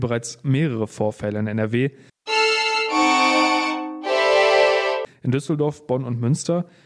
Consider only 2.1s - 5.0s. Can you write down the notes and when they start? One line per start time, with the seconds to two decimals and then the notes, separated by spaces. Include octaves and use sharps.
2.27 A4 E6 F6 C7
2.90 C4 D#4 F#5 A5 C#6 D7
4.04 G4 A4 C5 D5 E5 B5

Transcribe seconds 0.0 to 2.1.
bereits mehrere Vorfälle in NRW,